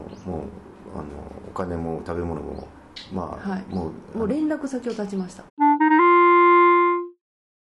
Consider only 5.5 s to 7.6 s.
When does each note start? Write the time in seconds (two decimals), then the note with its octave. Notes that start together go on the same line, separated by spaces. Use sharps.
5.60 D4
5.80 D#4
5.90 D#4
5.99 F4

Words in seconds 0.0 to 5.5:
もうあのお金も食べ物もまあ、はい。もうもう連絡先を絶ちました。